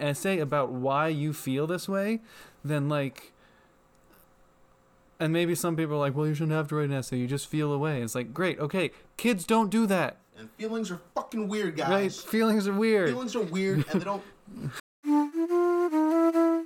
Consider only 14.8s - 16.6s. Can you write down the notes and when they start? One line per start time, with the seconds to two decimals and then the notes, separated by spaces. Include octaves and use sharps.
15.05 D4
15.34 E4
15.48 F4
15.90 D#4
16.11 E4
16.33 E4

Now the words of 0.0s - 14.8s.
essay about why you feel this way, then like and maybe some people are like, well, you shouldn't have to write an essay. You just feel away. It's like, great, okay. Kids don't do that, And feelings are fucking weird, guys right? Feelings are weird. Feelings are weird, and they don't.